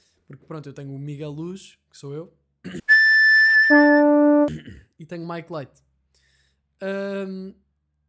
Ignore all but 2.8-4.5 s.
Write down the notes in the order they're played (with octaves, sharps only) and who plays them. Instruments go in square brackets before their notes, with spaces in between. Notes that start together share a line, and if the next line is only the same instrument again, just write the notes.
[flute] A6
[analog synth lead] D4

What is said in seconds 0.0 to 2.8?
porque pronto, eu tenho o Miguel Luz, que sou eu,